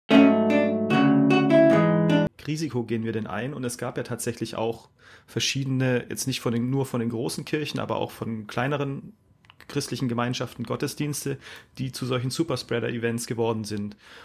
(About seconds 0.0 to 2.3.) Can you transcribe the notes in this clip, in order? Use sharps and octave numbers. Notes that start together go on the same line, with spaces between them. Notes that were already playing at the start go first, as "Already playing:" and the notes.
G#2 F#3 A3 C#4
D4
D2 C#3 F#3 F#4
F#4
E4
G#2 E3 G#3
D4